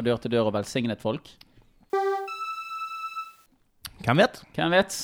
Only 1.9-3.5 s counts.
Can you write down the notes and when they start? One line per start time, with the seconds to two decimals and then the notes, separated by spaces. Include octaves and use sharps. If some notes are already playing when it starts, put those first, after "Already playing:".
1.93 G4
2.28 E6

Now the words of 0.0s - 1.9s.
dør til dør og velsignet folk.